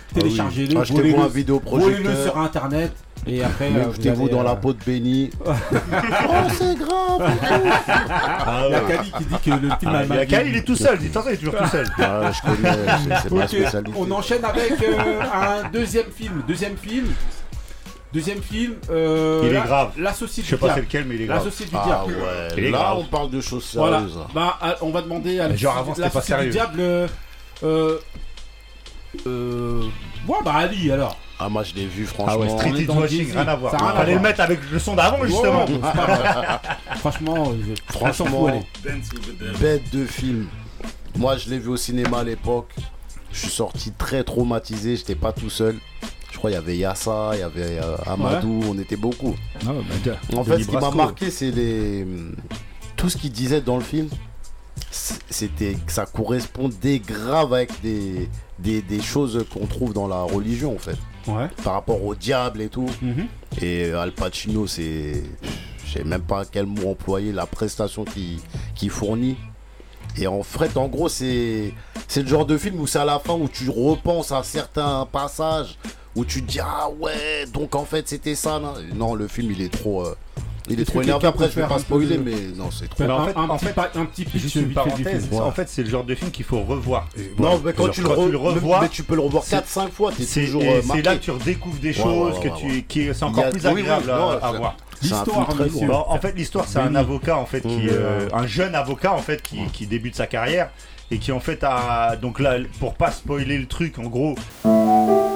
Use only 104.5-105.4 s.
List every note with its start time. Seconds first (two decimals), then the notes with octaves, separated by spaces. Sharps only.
104.64 A2 E5
104.86 F#5
105.08 G4 E5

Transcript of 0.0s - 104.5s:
Téléchargez-le. Ah volez-le- un vidéoprojecteur. volez-le sur internet. Et après. euh, Écoutez-vous allez, dans euh, la peau de Benny. oh, c'est grave. Ah, Il y a. Kali qui dit que le film Ah, a il y a mal Kyle, il est tout seul. De toute façon, il est toujours tout seul. Ah, je connais, c'est- c'est ma Ok, spécialité. on enchaîne avec euh, un deuxième film. Deuxième film. Deuxième film. euh, Il est la- grave. L'associé Je du sais pas c'est lequel, mais il est La grave. société du Ah diable. Il ouais, est là grave. on parle de choses Voilà. sérieuses. Bah, euh, on va demander à Genre, la- avant, la c'était pas société du sérieux. diable. euh, euh, ouais, bah Ali alors. Ah moi je l'ai vu Ah ouais, franchement. Street on est is dans le Watching, rien à voir. Ça Fallait le mettre avec le son d'avant, justement. Ouais, c'est pas mal. Franchement, euh, Franchement, devil. Bête de film. Moi je l'ai vu au cinéma à l'époque. Je suis sorti très traumatisé, j'étais pas tout seul. Je crois qu'il y avait Yassa, il y avait euh, Amadou, on était beaucoup. Ah En fait, ce qui m'a marqué, c'est les tout ce qu'il disait dans le film. C'était ça correspondait grave avec des, des, des choses qu'on trouve dans la religion en fait. Ouais. Par rapport au diable et tout. Mhm. Et euh, Al Pacino, c'est. Je sais même pas quel mot employer, la prestation qu'il qu'il fournit. Et en fait, en gros, c'est c'est le genre de film où c'est à la fin où tu repenses à certains passages, où tu te dis Ah ouais, donc en fait c'était ça. Non, non le film il est trop. euh, il est trop énervé. Après, je vais pas spoiler, de- mais non, c'est trop. Un, Mais en fait- un petit, un pitch Juste une parenthèse. film. En fait, c'est le genre de film qu'il faut revoir. Non, mais quand tu, le, Quand re- tu le revois, mais tu peux le revoir c'est- 4-5 fois, t'es C'est toujours euh, c'est là que tu redécouvres des choses que tu, qui y encore plus oui, oui, agréable à- voir. L'histoire. Bon, en fait, l'histoire, c'est un avocat en fait qui, Mmh. euh, un jeune avocat en fait qui, qui débute sa carrière et qui en fait a donc là pour pas spoiler le truc, en gros,